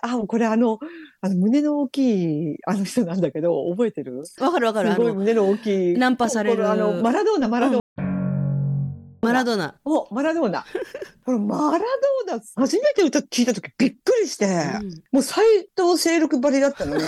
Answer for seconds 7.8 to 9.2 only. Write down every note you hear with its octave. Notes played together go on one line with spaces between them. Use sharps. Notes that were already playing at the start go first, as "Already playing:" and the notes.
F#1 F#2 C#3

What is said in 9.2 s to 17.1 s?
うんマラドーナ。お、マラドーナ。このマラドーナ、初めて歌聞いたときびっくりして、うんもう斎藤清六ばりだったのね。